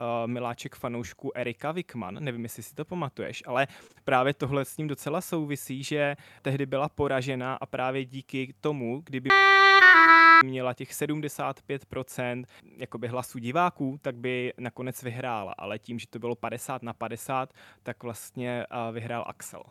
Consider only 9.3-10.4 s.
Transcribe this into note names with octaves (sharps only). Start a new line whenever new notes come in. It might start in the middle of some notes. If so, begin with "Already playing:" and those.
Already playing: G4
F#4
E4
E4